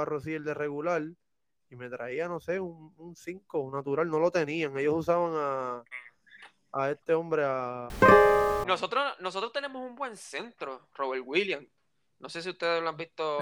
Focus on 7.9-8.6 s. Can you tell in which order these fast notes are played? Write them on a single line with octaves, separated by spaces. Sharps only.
C5 D#5 D5 G#4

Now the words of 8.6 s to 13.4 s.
Nosotros, nosotros tenemos un buen centro, Robert Williams. No sé si ustedes lo han visto.